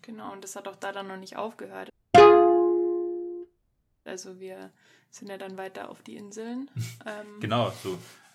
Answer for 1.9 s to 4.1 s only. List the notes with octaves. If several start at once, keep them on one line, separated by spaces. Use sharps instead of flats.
F4 G#4